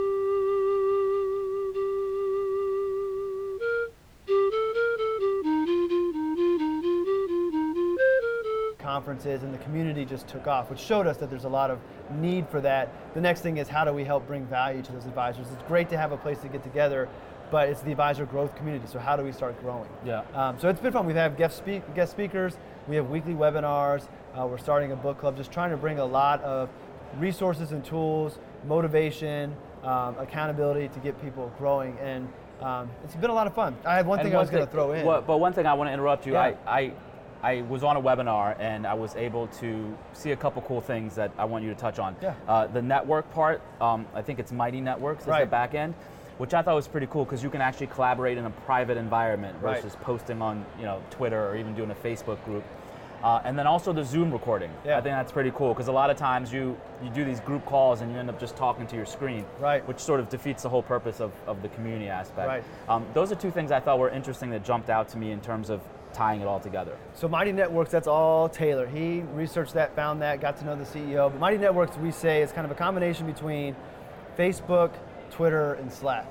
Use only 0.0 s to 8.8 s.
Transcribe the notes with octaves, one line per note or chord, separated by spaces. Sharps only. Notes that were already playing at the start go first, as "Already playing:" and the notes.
Already playing: G4
G4
A#4
G4
A4
A#4
A4
G4
D#4
F4
F4
D#4
F4
D#4
F4
G4
F4
D#4
F4
C5
A#4
A4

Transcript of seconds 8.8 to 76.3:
conferences, and the community just took off, which showed us that there's a lot of need for that. The next thing is how do we help bring value to those advisors? It's great to have a place to get together, but it's the advisor growth community. So how do we start growing? Yeah. Um, so it's been fun. We have guest speak, guest speakers. We have weekly webinars. Uh, we're starting a book club, just trying to bring a lot of resources and tools, motivation, um, accountability to get people growing and um, it's been a lot of fun. I had one and thing I was going to throw in. Well, but one thing I want to interrupt you. Yeah. I, I, I was on a webinar and I was able to see a couple cool things that I want you to touch on. Yeah. Uh, the network part, um, I think it's Mighty Networks is right. the back end, which I thought was pretty cool because you can actually collaborate in a private environment versus right. posting on you know Twitter or even doing a Facebook group. Uh, and then also the Zoom recording. Yeah. I think that's pretty cool because a lot of times you, you do these group calls and you end up just talking to your screen, right. which sort of defeats the whole purpose of, of the community aspect. Right. Um, those are two things I thought were interesting that jumped out to me in terms of tying it all together. So Mighty Networks, that's all Taylor. He researched that, found that, got to know the CEO. But Mighty Networks, we say, is kind of a combination between Facebook, Twitter, and Slack.